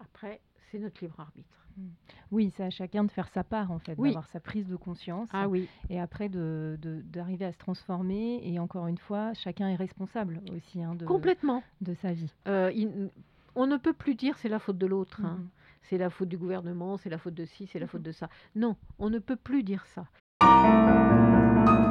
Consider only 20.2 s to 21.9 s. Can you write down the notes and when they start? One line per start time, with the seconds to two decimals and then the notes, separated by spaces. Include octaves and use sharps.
20.41 C2 A#5 D6
20.64 A3
20.87 C2
21.10 A#2
21.33 C2
21.56 A3
21.67 D#6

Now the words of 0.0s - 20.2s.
Après, c'est notre libre arbitre. Mmh. Oui, c'est à chacun de faire sa part, en fait, d'avoir sa prise de conscience. Ah oui. Et après, d'arriver de, d'arriver à se transformer. Et encore une fois, chacun est responsable aussi hein, de, Complètement. de sa vie. Euh, on ne peut plus dire c'est la faute de l'autre. Hein. Mmh. C'est la faute du gouvernement, c'est la faute de ci, c'est la faute mmh. de ça. Non, on ne peut plus dire ça.